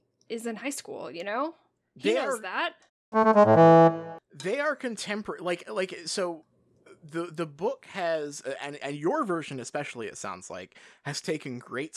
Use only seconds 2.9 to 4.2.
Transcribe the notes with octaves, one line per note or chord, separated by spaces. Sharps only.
A3
A3
G#3
A2
E3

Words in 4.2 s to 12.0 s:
they are contemporary like like so the the book has and and your version especially it sounds like has taken great